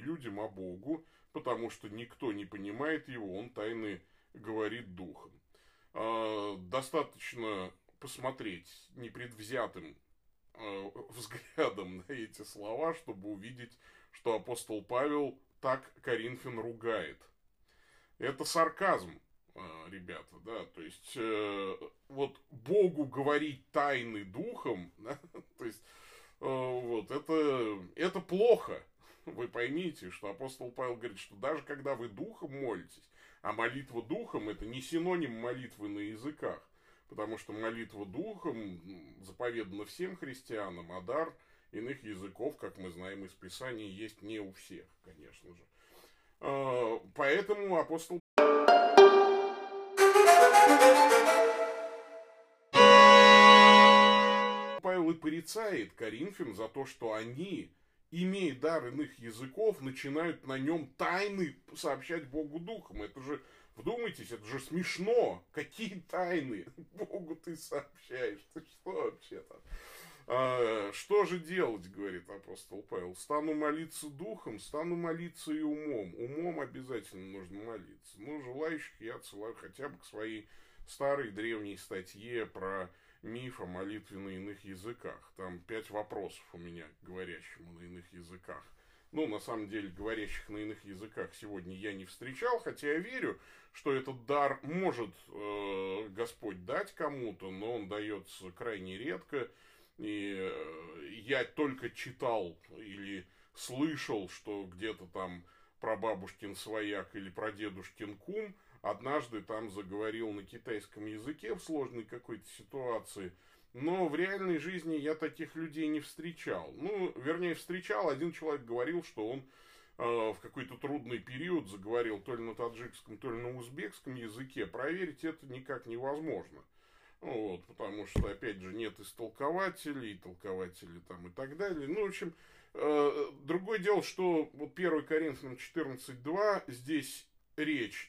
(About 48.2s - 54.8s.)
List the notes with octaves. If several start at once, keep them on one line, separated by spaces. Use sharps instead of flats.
D3
F5
G4
G4
G#4
F5
B4
G#5
D4
C5
A5
A#4
E5
G#3 B4 C#5